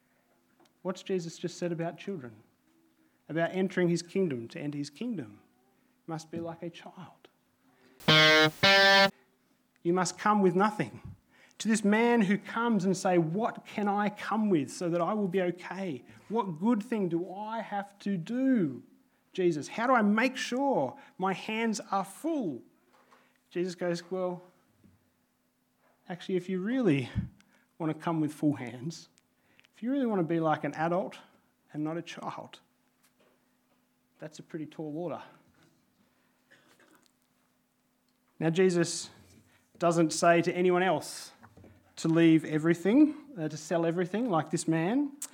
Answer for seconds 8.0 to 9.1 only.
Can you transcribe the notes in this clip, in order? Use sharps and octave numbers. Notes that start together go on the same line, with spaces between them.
D#3
G3